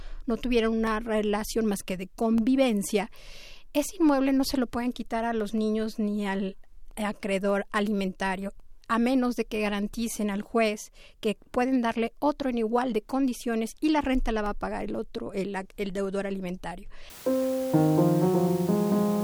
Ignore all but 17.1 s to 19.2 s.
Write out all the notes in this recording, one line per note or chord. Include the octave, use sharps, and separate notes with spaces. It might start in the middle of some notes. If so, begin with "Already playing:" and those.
C4
D#3
F3
F#3
F3
F#3
G#3
G#3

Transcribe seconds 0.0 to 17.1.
no tuvieron una relación más que de convivencia, ese inmueble no se lo pueden quitar a los niños ni al acreedor alimentario a menos de que garanticen al juez que pueden darle otro en igual de condiciones y la renta la va a pagar el otro, el, el, deudor alimentario.